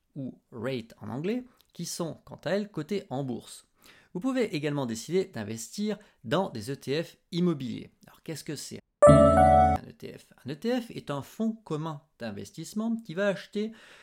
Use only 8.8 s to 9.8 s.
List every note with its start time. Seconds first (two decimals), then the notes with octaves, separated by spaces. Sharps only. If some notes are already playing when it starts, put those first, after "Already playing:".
9.02 D5
9.07 E2 D3 A3 C#4 E5
9.37 F#5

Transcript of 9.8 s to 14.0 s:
un ETF Un ETF est un fonds commun d'investissement qui va acheter